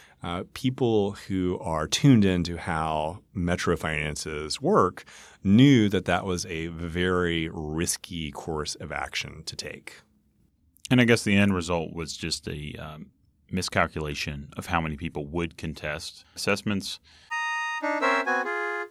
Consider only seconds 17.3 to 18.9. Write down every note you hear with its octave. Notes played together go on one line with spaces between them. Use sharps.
A#5 D#6
D4 D#4
C4 C#4 A#4 C5 E5 E6
B3 C4 F#4 G#5
F4 G#4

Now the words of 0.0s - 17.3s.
uh, people who are tuned into how metro finances work knew that that was a very risky course of action to take. And I guess the end result was just a um, miscalculation of how many people would contest assessments.